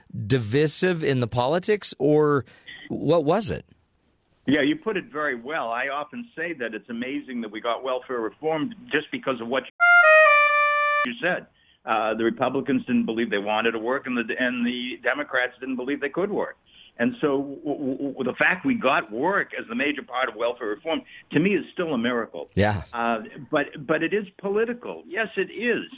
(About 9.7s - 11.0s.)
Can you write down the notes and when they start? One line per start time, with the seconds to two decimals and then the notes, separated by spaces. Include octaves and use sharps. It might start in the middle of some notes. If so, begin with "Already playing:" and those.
9.81 F5
10.03 D#5
10.26 D5
10.49 D5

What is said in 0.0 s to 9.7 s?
divisive in the politics, or what was it? Yeah, you put it very well. I often say that it's amazing that we got welfare reform just because of what